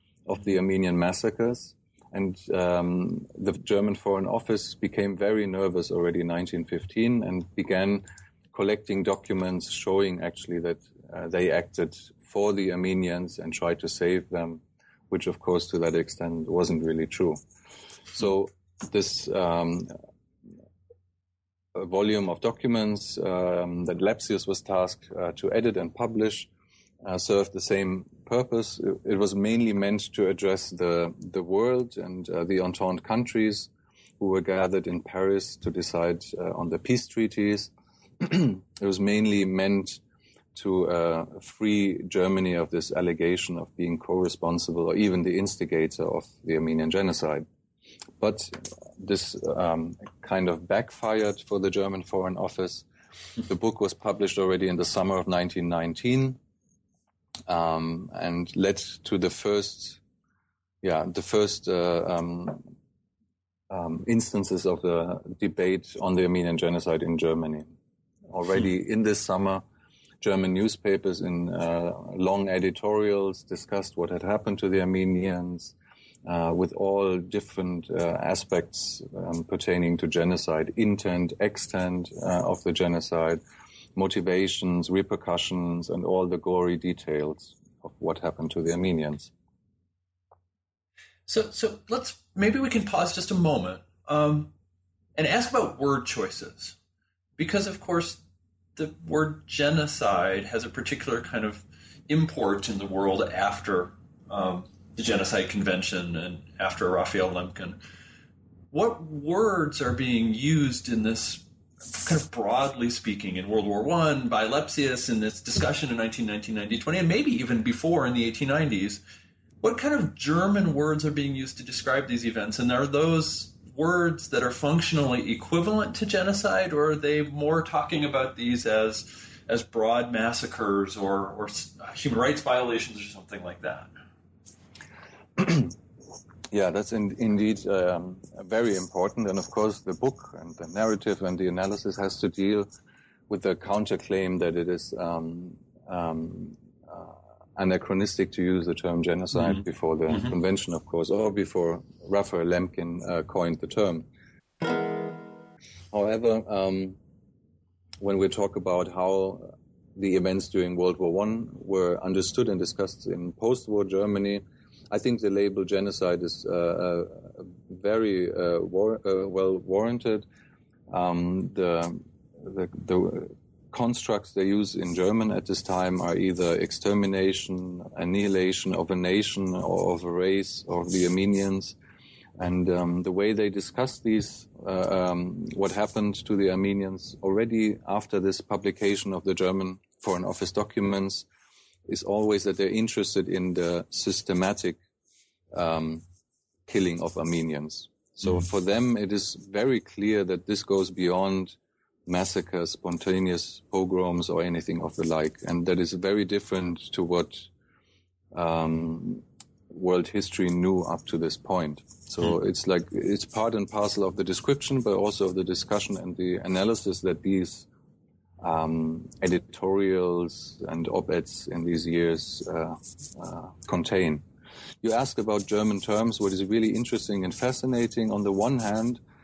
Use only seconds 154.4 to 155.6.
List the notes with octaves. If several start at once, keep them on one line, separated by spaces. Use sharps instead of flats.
E3 G#3 B3 A#4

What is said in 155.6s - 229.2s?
However, um, when we talk about how the events during World War One were understood and discussed in post-war Germany, I think the label genocide is uh, uh very uh, war well warranted. Um, the, the, the constructs they use in German at this time are either extermination, annihilation of a nation or of a race or the Armenians. And um, the way they discuss these, uh, um, what happened to the Armenians already after this publication of the German Foreign Office documents is always that they're interested in the systematic um, killing of Armenians. So mm. for them, it is very clear that this goes beyond massacres, spontaneous pogroms, or anything of the like, and that is very different to what um, world history knew up to this point. So mm. it's like it's part and parcel of the description, but also of the discussion and the analysis that these um, editorials and op-eds in these years uh, uh, contain. You ask about German terms. What is really interesting and fascinating, on the one hand,